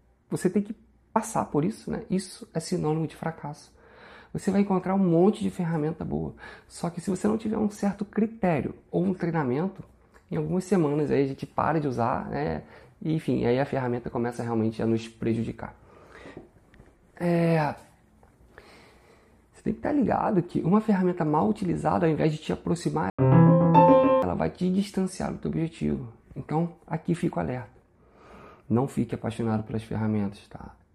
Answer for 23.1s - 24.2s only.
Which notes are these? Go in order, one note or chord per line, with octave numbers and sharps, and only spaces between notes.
C3
E3
C4
E3
C4 A5
C4
C4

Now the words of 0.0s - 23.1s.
você tem que passar por isso, né? Isso é sinônimo de fracasso. Você vai encontrar um monte de ferramenta boa. Só que se você não tiver um certo critério ou um treinamento, em algumas semanas aí a gente para de usar, né? E, enfim, aí a ferramenta começa realmente a nos prejudicar. É... Você tem que estar ligado que uma ferramenta mal utilizada, ao invés de te aproximar,